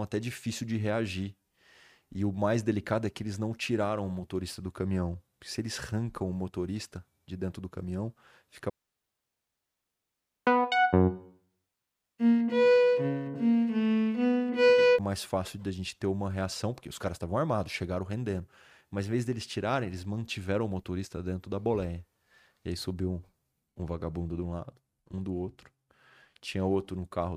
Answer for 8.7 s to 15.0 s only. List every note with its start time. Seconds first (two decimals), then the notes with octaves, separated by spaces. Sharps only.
10.47 B3
10.72 F#5
10.93 F#2
12.20 A#3
12.52 B4
13.01 C#3
13.38 A#3
13.72 A3
14.18 B3
14.55 B4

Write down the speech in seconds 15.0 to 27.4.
mais fácil da gente ter uma reação, porque os caras estavam armados, chegaram rendendo. Mas em vez deles tirarem, eles mantiveram o motorista dentro da boleia. E aí subiu um, um vagabundo de um lado, um do outro. Tinha outro no carro